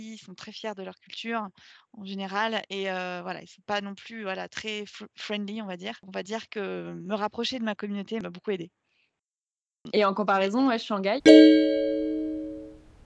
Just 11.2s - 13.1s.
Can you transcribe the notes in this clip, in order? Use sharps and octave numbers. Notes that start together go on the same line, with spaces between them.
D#4 A4 C#5 D#5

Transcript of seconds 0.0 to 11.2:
Ils sont très fiers de leur culture en général et voilà, ils sont pas non plus voilà très friendly, on va dire. On va dire que me rapprocher de ma communauté m'a beaucoup aidé. Et en comparaison, ouais, Shanghai.